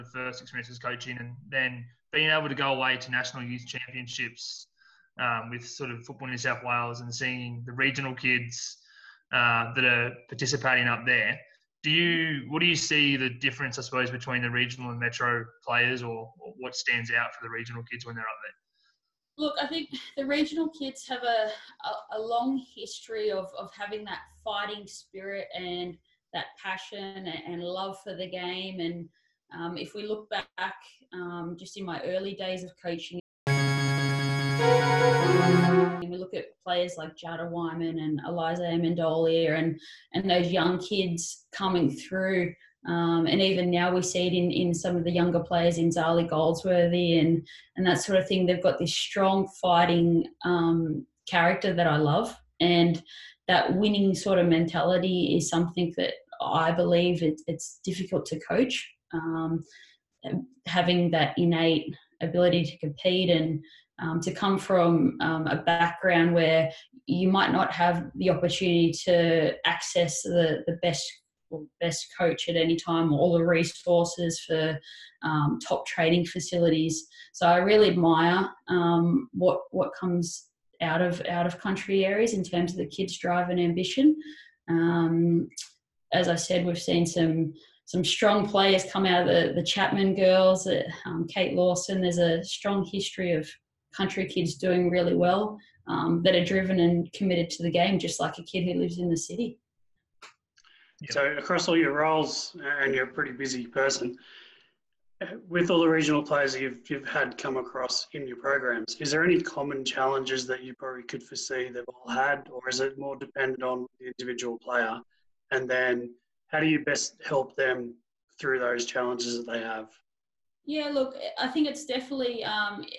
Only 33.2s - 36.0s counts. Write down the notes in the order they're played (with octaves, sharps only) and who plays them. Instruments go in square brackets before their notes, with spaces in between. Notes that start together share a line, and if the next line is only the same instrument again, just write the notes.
[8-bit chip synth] C#3 G#6 C#7
[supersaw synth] A#4 B4 F#5
F3 F#4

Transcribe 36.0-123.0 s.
and we look at players like Jada Whyman and Eliza Ammendolia and, and those young kids coming through, um, and even now we see it in, in some of the younger players in Zali Goldsworthy and, and that sort of thing. They've got this strong fighting um, character that I love. And that winning sort of mentality is something that I believe it, it's difficult to coach. Um, having that innate ability to compete and um, to come from um, a background where you might not have the opportunity to access the, the best best coach at any time, all the resources for um, top training facilities. So I really admire um, what what comes out of out of country areas in terms of the kids' drive and ambition. Um, as I said, we've seen some some strong players come out of the, the Chapman girls, uh, um, Kate Lawson. There's a strong history of country kids doing really well um, that are driven and committed to the game, just like a kid who lives in the city. So, across all your roles, and you're a pretty busy person, with all the regional players you've, you've had come across in your programs, is there any common challenges that you probably could foresee they've all had, or is it more dependent on the individual player? And then how do you best help them through those challenges that they have? Yeah, look, I think it's definitely um,